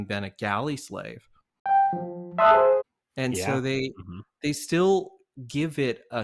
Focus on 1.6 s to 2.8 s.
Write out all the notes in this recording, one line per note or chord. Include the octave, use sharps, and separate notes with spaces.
G5
F3
E5 A5 C6 D#6 E6 F#6
G#4 C5